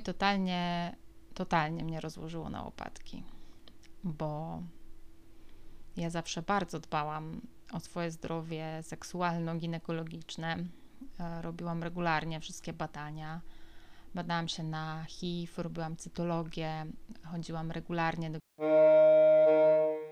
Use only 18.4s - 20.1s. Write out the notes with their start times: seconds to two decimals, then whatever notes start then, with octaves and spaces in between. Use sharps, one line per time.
18.61 D#3
19.47 D#3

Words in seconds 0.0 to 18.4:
totalnie, totalnie mnie rozłożyło na łopatki, bo ja zawsze bardzo dbałam o swoje zdrowie seksualno-ginekologiczne. E, robiłam regularnie wszystkie badania. Badałam się na HIV, robiłam cytologię, chodziłam regularnie do